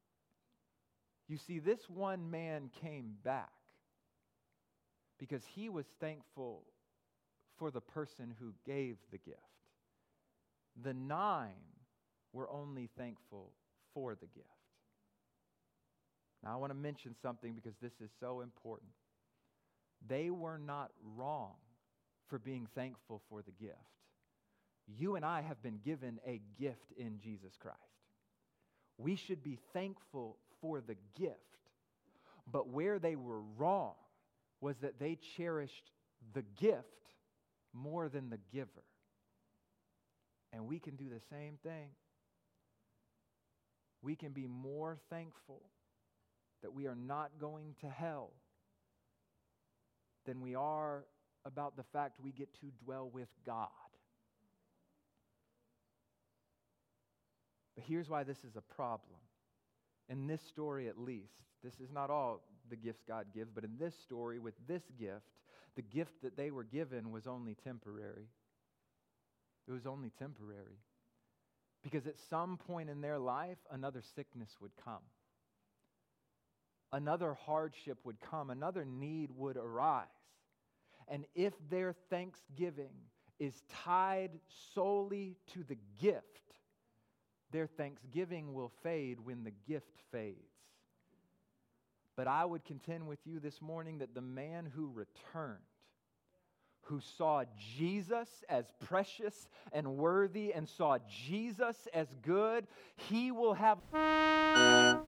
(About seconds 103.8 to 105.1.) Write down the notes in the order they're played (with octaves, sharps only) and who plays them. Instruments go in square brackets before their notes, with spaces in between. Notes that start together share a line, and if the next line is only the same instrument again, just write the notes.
[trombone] D#4
[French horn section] B2 [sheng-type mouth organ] F#6